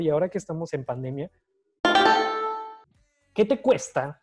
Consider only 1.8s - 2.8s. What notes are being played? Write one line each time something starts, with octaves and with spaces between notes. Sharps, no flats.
F4
G4
A4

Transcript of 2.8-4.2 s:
¿qué te cuesta?